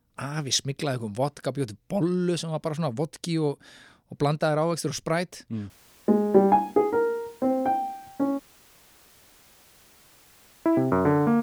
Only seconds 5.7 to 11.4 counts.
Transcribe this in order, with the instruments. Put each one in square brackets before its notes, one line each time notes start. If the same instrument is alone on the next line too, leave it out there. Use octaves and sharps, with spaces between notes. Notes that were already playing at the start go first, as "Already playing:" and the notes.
[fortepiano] G#3
G3
G#5
G#4
A#4
C4
G5
C#4
[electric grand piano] E4
C3
F#2
D3
A#3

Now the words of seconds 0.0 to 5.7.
afi smiklaði eitthvað vodka bjóti bollu sem var bara svona vodki og, og blandaði rávegstur og spræt Mm.